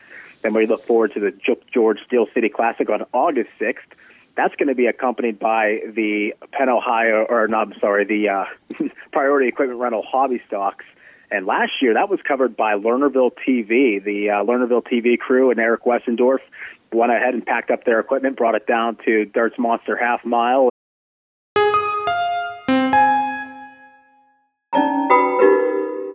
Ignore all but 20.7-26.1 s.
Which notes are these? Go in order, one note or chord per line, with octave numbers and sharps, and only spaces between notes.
G#4
D#6
F5
C4
G#5
C#4 D#4 D5 A5 A#5
F#4 B4 G5 B5 D#6
D#4 F4 G4 A#4 B4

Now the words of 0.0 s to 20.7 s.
Then we look forward to the George Steel City Classic on August 6th. That's going to be accompanied by the Penn Ohio, or no, I'm sorry, the uh, Priority Equipment Rental Hobby Stocks. And last year, that was covered by Lernerville TV, the uh, Lernerville TV crew, and Eric Wessendorf went ahead and packed up their equipment, brought it down to Dirt's Monster Half Mile,